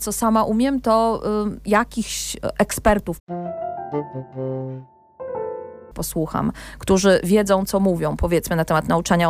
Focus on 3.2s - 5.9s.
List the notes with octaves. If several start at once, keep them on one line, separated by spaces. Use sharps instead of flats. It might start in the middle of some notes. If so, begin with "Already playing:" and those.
F3 F5
E5
E5
F5
G5
D3 A5
C3
C3
C5
B4
A4
B4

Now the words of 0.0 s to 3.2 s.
co sama umiem, to jakichś ekspertów